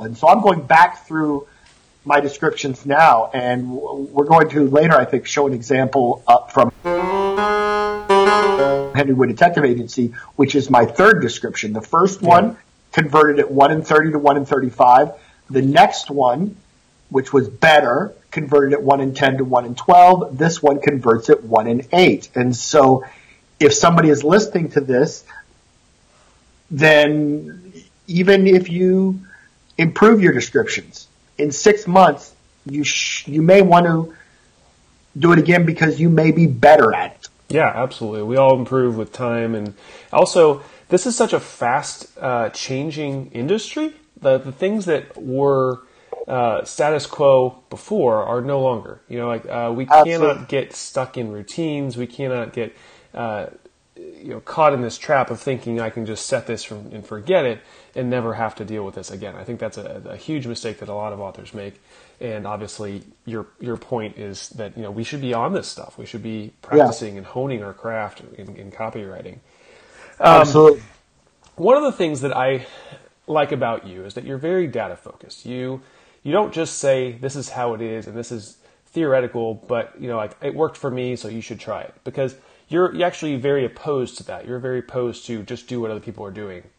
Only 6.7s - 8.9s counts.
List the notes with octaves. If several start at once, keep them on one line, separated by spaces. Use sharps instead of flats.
F3
F#3
G3
G#3
G3
G#3
G3
C#3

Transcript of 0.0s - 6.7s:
And so I'm going back through my descriptions now, and we're going to later, I think, show an example uh, from